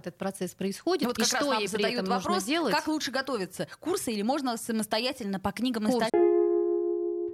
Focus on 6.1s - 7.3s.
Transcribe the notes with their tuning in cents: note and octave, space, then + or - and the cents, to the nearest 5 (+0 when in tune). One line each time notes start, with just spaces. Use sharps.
F4 -5 G#4 +0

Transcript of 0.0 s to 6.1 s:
этот процесс происходит Вот и что ей при этом вопрос, нужно делать. как лучше готовиться? Курсы или можно самостоятельно по книгам и Курсы.